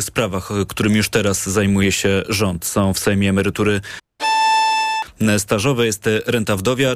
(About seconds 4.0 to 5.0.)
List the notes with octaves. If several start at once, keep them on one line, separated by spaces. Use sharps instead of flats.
A5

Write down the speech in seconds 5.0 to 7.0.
e, stażowe, jest renta wdowia.